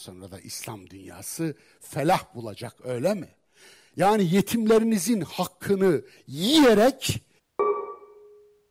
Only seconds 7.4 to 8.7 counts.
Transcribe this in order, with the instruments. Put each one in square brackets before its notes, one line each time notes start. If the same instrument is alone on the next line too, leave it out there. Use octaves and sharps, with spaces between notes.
[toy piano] G#4